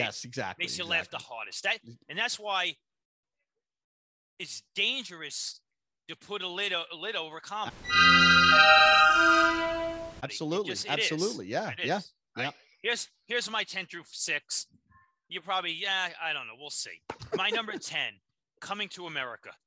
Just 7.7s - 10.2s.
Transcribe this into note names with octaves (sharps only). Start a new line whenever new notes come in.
F2 D#6 F6 G6 B6
D#5 G5 E6
E4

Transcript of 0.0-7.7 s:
yes, exactly. makes you laugh the hardest. That and that's why it's dangerous to put a lid, a lid over comedy.